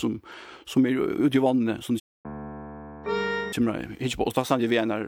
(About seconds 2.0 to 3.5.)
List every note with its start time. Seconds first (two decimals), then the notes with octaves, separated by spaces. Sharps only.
2.25 D2
3.06 G3 G#4 A#4 A#6